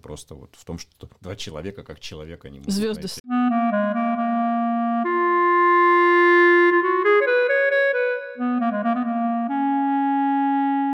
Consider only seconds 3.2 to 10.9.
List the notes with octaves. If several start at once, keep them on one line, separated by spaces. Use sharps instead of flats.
B3
A#3
G#3
A#3
A#3
F4
F4
F#4
G#4
C#5
B4
C#5
C#5
B4
B3
A#3
G#3
A#3
B3
A#3
C#4